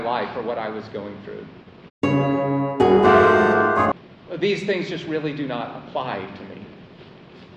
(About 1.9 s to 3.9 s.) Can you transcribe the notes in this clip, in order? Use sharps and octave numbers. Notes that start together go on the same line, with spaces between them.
C#3 C#5
C2 F#4 G#4
G#1 F3 A3 A#3 G4 C5 F#5
A1 F4 G#4 C#5 C6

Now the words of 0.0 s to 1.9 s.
life or what I was going through.